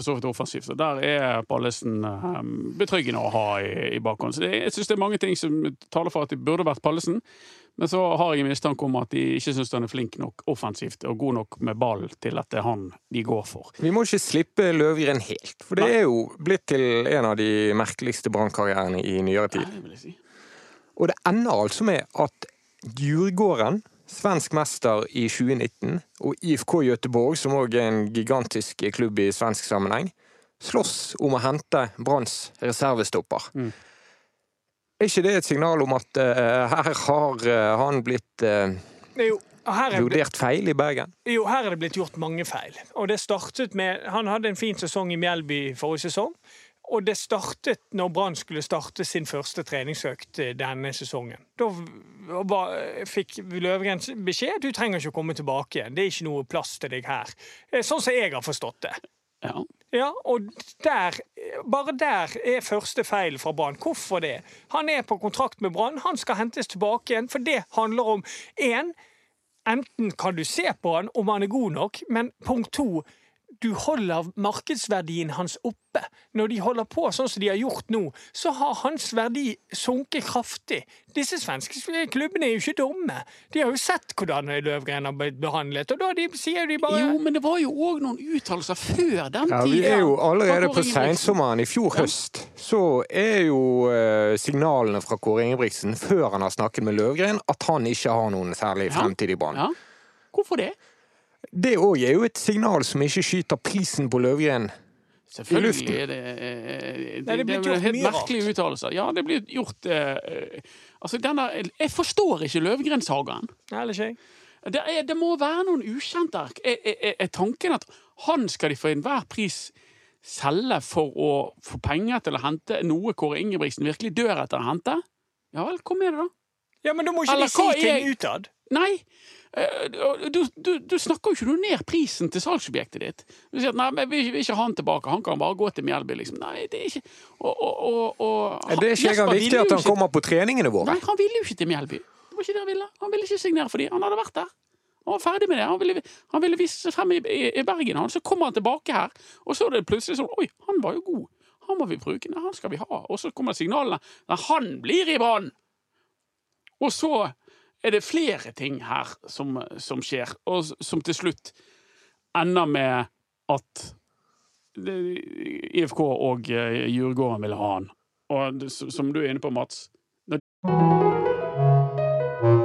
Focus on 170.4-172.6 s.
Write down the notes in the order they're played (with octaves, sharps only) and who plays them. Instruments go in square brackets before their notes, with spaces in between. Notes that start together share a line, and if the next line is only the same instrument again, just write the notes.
[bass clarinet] F#3
[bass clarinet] E3 [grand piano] F#4
[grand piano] E4
F#4
G#4
A#4
B4
E5
[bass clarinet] C#3
[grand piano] D#5
B4
[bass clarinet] A#2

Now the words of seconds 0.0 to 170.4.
for så vidt offensivt. Og der er Pallesen betryggende å ha i, i bakhånd. Så det, jeg syns det er mange ting som taler for at de burde vært Pallesen. Men så har jeg mistanke om at de ikke syns han er flink nok offensivt og god nok med ball til at det er han de går for. Vi må ikke slippe Løvgren helt, for det er jo blitt til en av de merkeligste brannkarrierene i nyere tid. Nei, vil jeg si. Og det ender altså med at Djurgården, svensk mester i 2019, og IFK Göteborg, som òg er en gigantisk klubb i svensk sammenheng, slåss om å hente Branns reservestopper. Mm. Er ikke det et signal om at uh, her har uh, han blitt uh, Jo, her er, vurdert feil i Bergen? jo, her er det blitt gjort mange feil. Og det startet med Han hadde en fin sesong i Mjelby forrige sesong. Og det startet når Brann skulle starte sin første treningsøkt denne sesongen. Da var, fikk Løvgren beskjed du trenger ikke å komme tilbake igjen. Det er ikke noe plass til deg her. Sånn som jeg har forstått det. Ja. Ja, og der, bare der er første feil fra Brann. Hvorfor det? Han er på kontrakt med Brann, han skal hentes tilbake igjen. For det handler om én Enten kan du se på han om han er god nok, men punkt to du holder markedsverdien hans oppe. Når de holder på sånn som de har gjort nå, så har hans verdi sunket kraftig. Disse svenske klubbene er jo ikke dumme. De har jo sett hvordan Løvgren har blitt behandlet, og da de, sier de bare Jo, men det var jo òg noen uttalelser før den Ja. Vi er jo allerede på seinsommeren i fjor høst. Så er jo eh, signalene fra Kåre Ingebrigtsen, før han har snakket med Løvgren, at han ikke har noen særlig fremtid i Brann. Ja. Hvorfor det? Det òg er jo et signal som ikke skyter prisen på Løvgren. Selvfølgelig luften. er det eh, Nei, Det, det er det blitt er gjort helt merkelige uttalelser. Ja, det blir gjort eh, eh, Altså, denne Jeg forstår ikke Løvgren-sagaen. Eller ikke jeg? Det, er, det må være noen ukjente her. Er, er, er- tanken at han skal de for enhver pris selge for å få penger til å hente noe Kåre Ingebrigtsen virkelig dør etter å hente? Ja vel, kom med det, da. Ja, men da må ikke Eller de si ting utad. Nei, eh, du, du, du snakker jo ikke noe ned prisen til salgsobjektet ditt. Du sier at nei, men vi vil ikke ha han tilbake, han kan bare gå til Mjelby. Liksom. Nei, det er ikke og, og, og, Er det ikke Jesper engang viktig at han ikke- kommer på treningene våre? Nei, han ville jo ikke til Mjelby. Det var ikke det han ville. Han ville ikke signere for dem. Han hadde vært der. Han var ferdig med det. Han ville, han ville vise seg frem i, i, i Bergen. Han. Så kommer han tilbake her, og så er det plutselig sånn Oi, han var jo god. Han må vi bruke. Nei, han skal vi ha. Og så kommer signalene. Nei, han blir i Brann! Og så er det flere ting her som, som skjer, og som til slutt ender med at IFK og eh, Djurgården vil ha han. Og som du er inne på, Mats, når